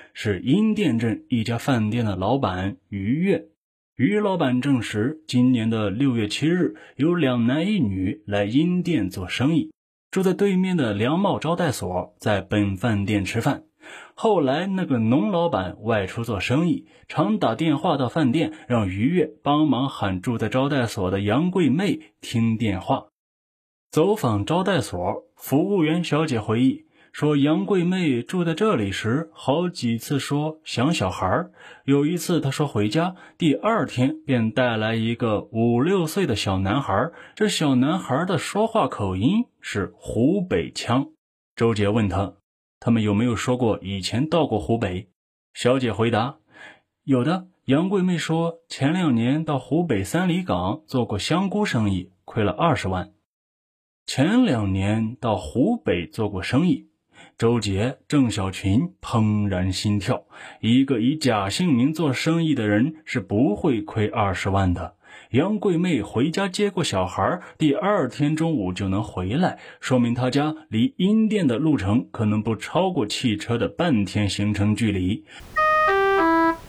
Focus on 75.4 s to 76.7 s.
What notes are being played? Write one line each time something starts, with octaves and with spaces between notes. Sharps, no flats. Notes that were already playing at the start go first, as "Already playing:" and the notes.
D#5
G4
E4